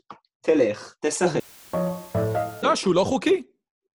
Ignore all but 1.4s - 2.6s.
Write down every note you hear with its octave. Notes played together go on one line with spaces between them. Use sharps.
F3 C#5 D#5
A2 D5 E5
D#5 F5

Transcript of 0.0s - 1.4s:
תלך, תשחק.